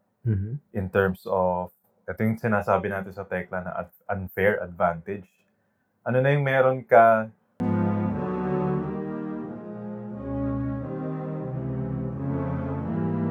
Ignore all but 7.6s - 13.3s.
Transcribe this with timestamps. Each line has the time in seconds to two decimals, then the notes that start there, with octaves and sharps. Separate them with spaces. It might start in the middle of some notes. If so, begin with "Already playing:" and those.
Already playing: G#2 F3 G#3 B3
8.11 D#2 D3 F#3 B3
8.79 D#2 D#3 G3 A#3
9.46 A#2 F3 G#3
10.13 C#2 B2 G#3 C#4
10.81 D#2 D#3 G3 C4
11.48 C#2 C3 E3
12.15 F2 C#3 F3 A3
12.84 G#2 E3 G3 A#3